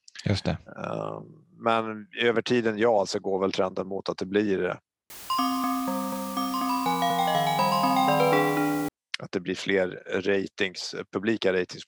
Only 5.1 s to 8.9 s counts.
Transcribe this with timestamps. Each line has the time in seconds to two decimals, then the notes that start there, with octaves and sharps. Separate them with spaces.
5.30 C6
5.38 C4 D6
5.64 C4
5.88 G3
6.12 G3
6.37 C4 D6
6.54 C6
6.61 C4
6.69 B5
6.86 F3 G#5
7.02 F5
7.10 F3
7.19 G5
7.27 D#5
7.35 D#3 F5
7.47 G#5
7.59 G3 B5
7.72 C6
7.83 C4 B5
7.96 G5
8.08 D#3 D5
8.20 B4
8.32 D4 G#4
8.57 D4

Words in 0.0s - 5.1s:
Just det. Men över tiden, ja, så går väl trenden mot att det blir